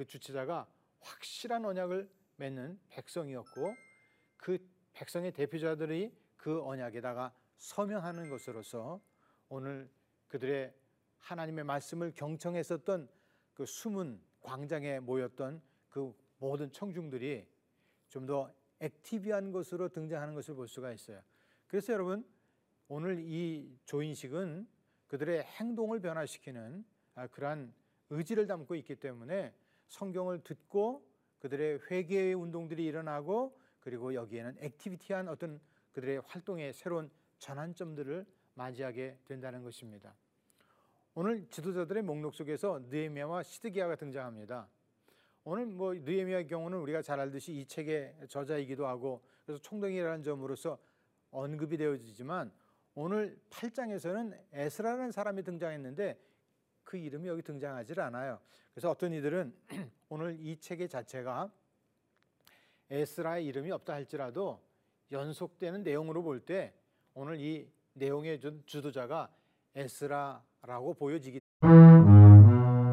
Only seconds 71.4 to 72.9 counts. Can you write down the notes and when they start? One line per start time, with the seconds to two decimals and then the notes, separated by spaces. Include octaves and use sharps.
71.63 E3
72.08 G#2
72.46 B2